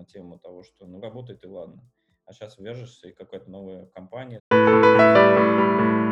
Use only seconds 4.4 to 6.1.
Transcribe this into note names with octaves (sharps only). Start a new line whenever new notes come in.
A2 B4
A4
A2
B4
A2 E5
G3 D5
A2
G3
A2